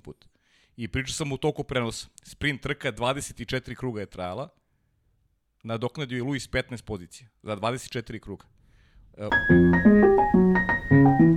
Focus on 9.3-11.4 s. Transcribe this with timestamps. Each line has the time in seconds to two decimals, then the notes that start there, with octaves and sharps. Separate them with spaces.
9.32 G#6
9.49 F2
9.73 A#6
9.85 G#3
10.02 G4
10.18 G#5
10.34 F#3
10.55 A#6
10.69 A#6
10.91 C#3
11.05 G5
11.19 E3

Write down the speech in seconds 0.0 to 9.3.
put. I pričao sam u toku prenosa. Sprint trka 24 kruga je trajala. Nadoknadio je Luis 15 pozicija za 24 kruga. E,